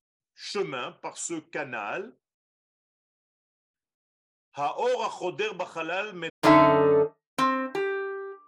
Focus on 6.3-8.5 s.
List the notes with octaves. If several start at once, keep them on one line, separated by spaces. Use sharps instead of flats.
F#2 D3 C#4 D#4 A4 E5
C4
G4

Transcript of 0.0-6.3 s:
chemin, par ce canal,